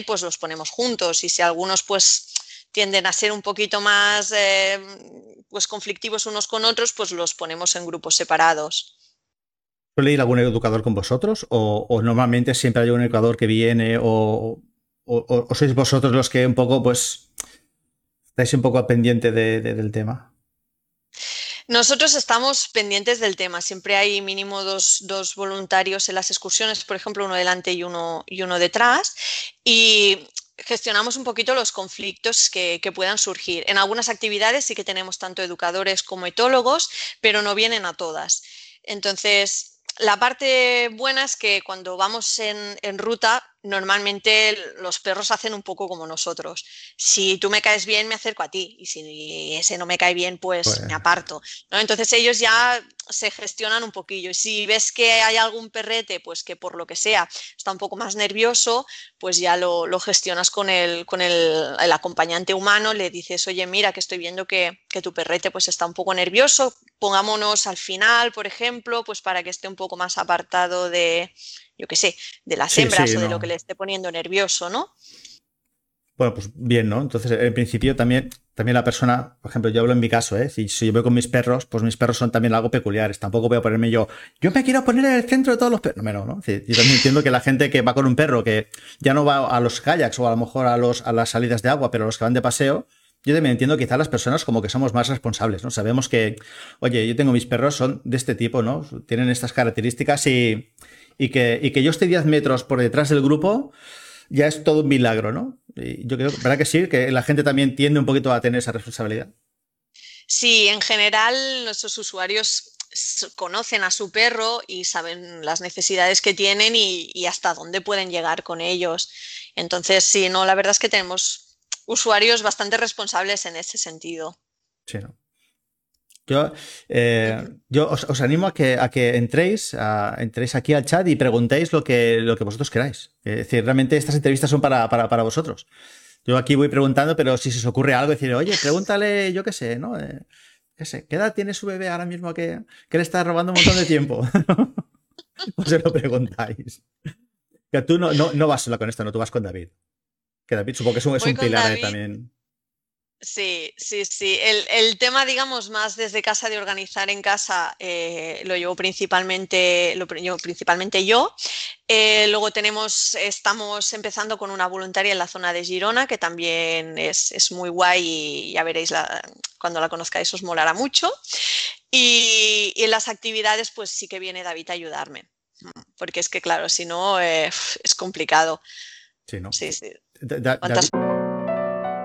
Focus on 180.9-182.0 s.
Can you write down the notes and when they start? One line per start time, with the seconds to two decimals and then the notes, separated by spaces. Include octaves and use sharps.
180.93 B2 F#3 A3 C5
181.02 D5
181.09 C5
181.39 D5
181.48 E5
181.57 D5
181.84 F#5